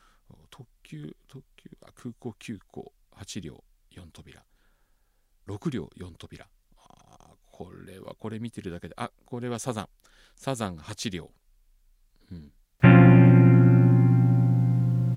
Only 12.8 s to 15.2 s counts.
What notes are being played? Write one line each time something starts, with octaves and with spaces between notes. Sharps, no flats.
B2 F3 F#3 C4 C#4 F4